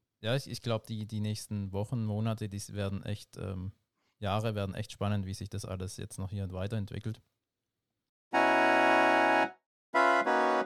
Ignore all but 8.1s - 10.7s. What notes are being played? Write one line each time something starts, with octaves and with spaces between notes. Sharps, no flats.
B2 C#4 E4 F#5 G#5 A#5
C#4 F4 B4 E5 F5 B5
A#3 C#4 D#4 F#4 B4 C#5